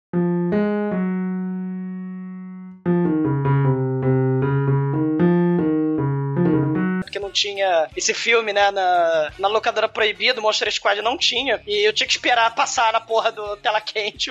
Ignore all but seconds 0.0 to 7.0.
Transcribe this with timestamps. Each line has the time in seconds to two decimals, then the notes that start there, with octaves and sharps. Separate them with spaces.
0.13 F3
0.52 G#3
0.91 F#3
2.86 F3
3.05 D#3
3.25 C#3
3.45 C#3
3.64 C3
4.02 C3
4.42 C#3
4.67 C#3
4.93 D#3
5.19 F3
5.58 D#3
5.98 C#3
6.36 F3
6.45 D#3
6.53 C#3
6.63 D#3
6.75 F#3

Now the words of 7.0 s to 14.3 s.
Porque não tinha esse filme, né? Na, na locadora proibida, o Monster Squad não tinha. E eu tinha que esperar passar na porra do tela quente.